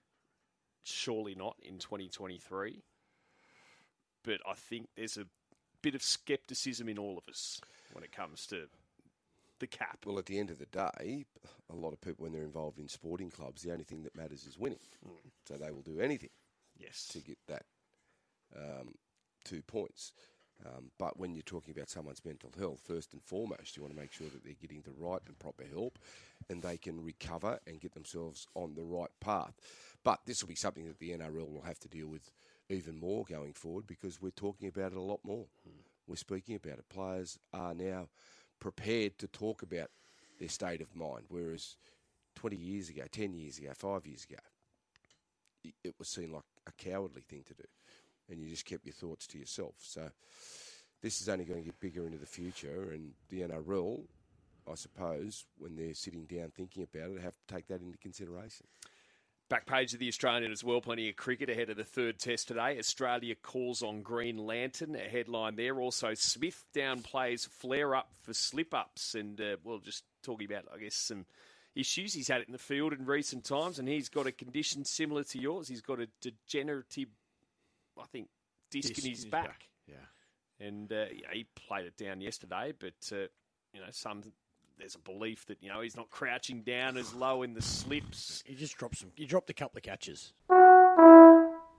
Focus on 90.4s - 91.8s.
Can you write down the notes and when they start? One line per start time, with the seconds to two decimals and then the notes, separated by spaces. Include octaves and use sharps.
90.50 F#4
90.97 E4